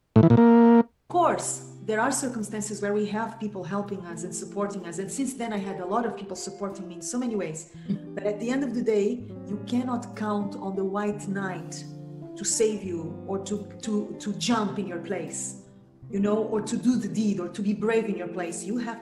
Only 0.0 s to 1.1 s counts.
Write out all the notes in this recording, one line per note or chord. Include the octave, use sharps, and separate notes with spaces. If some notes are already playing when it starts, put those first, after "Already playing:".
A2
E3
A#2
A#3